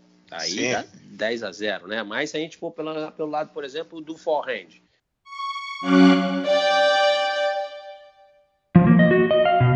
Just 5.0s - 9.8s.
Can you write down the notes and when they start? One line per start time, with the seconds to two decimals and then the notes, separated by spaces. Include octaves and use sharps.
5.24 C#6
5.81 F#3 C#4 F5 C#6 D6 F#6
6.45 D5 G5
8.76 F3
8.87 A#3
8.99 D#5
9.11 F#4
9.31 D#5
9.45 F5
9.60 B2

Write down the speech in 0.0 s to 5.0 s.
Aí Sim. dá 10 a 0, né? Mas se a gente for pelo, pelo lado, por exemplo, do forehand,